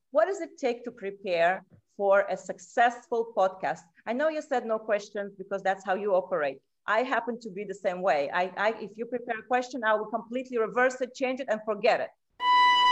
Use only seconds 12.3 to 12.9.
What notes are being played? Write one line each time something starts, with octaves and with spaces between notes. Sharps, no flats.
B5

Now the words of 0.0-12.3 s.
What does it take to prepare for a successful podcast? I know you said no questions because that's how you operate. I happen to be the same way. I, I if you prepare a question, I will completely reverse it, change it, and forget it.